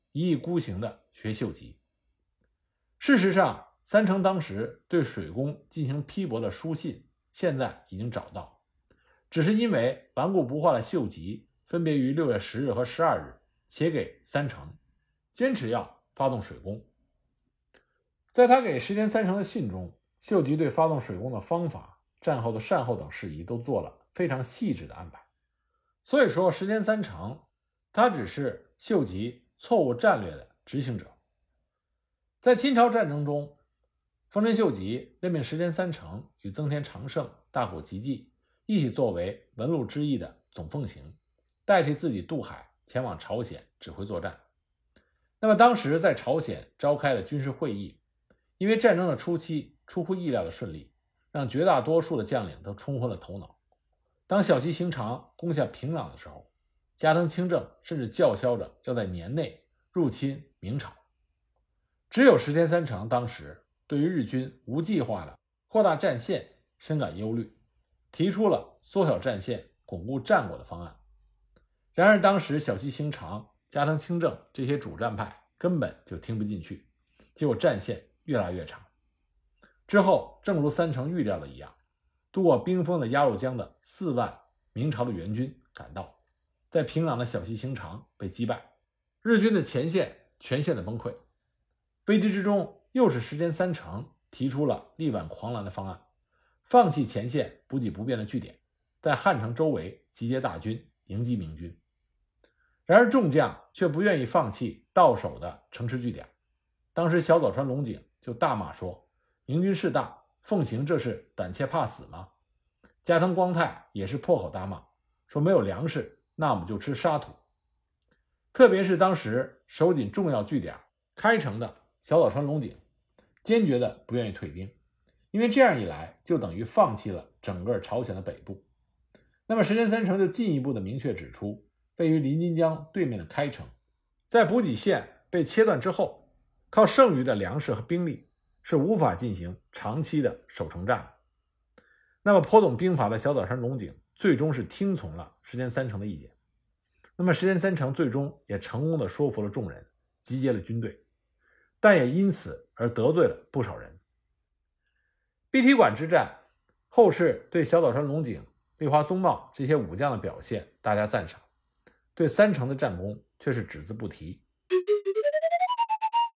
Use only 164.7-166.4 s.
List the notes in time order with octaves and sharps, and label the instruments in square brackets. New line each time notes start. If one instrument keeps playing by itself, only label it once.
[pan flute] F#4
G#4
G4
A4
D5
D#5
E5
F5
F#5
B5
A#5
A5
A5
A#5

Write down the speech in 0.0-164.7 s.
一意孤行的学秀吉。事实上，三成当时对水攻进行批驳的书信，现在已经找到，只是因为顽固不化的秀吉分别于六月十日和十二日写给三成，坚持要发动水攻。在他给石田三成的信中，秀吉对发动水攻的方法、战后的善后等事宜都做了非常细致的安排。所以说，石田三成他只是秀吉错误战略的执行者。在清朝战争中，丰臣秀吉任命石田三成与增田长盛、大谷吉继一起作为文禄之役的总奉行，代替自己渡海前往朝鲜指挥作战。那么当时在朝鲜召开的军事会议，因为战争的初期出乎意料的顺利，让绝大多数的将领都冲昏了头脑。当小西行长攻下平壤的时候，加藤清正甚至叫嚣着要在年内入侵明朝。只有石田三成当时对于日军无计划的扩大战线深感忧虑，提出了缩小战线、巩固战果的方案。然而，当时小西行长、加藤清正这些主战派根本就听不进去，结果战线越来越长。之后，正如三成预料的一样，渡过冰封的鸭绿江的四万明朝的援军赶到，在平壤的小西行长被击败，日军的前线全线的崩溃。危机之中，又是时间三成提出了力挽狂澜的方案，放弃前线补给不便的据点，在汉城周围集结大军迎击明军。然而众将却不愿意放弃到手的城池据点。当时小早川龙井就大骂说：“明军势大，奉行这是胆怯怕死吗？”加藤光太也是破口大骂，说：“没有粮食，那我们就吃沙土。”特别是当时守紧重要据点开城的。小早川龙井坚决的不愿意退兵，因为这样一来就等于放弃了整个朝鲜的北部。那么石田三成就进一步的明确指出，位于临津江对面的开城，在补给线被切断之后，靠剩余的粮食和兵力是无法进行长期的守城战的。那么颇懂兵法的小早川龙井最终是听从了石田三成的意见。那么石田三成最终也成功的说服了众人，集结了军队。但也因此而得罪了不少人。碧提馆之战，后世对小岛川龙井、立花宗茂这些武将的表现大加赞赏，对三成的战功却是只字不提，